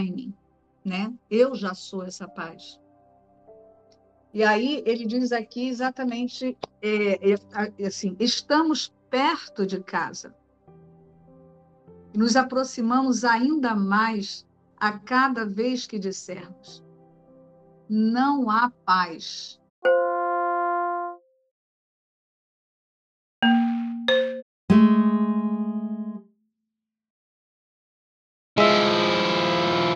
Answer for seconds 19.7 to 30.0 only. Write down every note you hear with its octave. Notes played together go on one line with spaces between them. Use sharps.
F4 C5
A#3
C5
G#3 A3
F3 G#3 E4 E5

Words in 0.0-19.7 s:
em mim, né? Eu já sou essa paz. E aí ele diz aqui exatamente é, é, assim: estamos perto de casa. Nos aproximamos ainda mais a cada vez que dissermos não há paz,